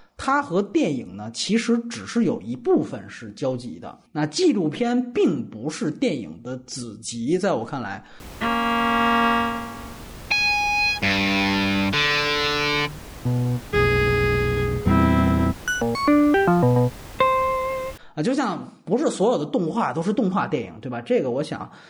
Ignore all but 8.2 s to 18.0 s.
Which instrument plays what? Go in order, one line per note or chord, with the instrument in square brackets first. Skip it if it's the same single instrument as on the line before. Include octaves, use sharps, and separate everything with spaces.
[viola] A#3 C#4
[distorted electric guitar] G#5
G2
D3
[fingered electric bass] B2
[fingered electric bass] F1 B1 [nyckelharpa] G#4
[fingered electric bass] E2 A#2 G3 [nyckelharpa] C4 E4
[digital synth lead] F#6
A#2
C#6
D4
G4
F3
B2
B2
[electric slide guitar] C5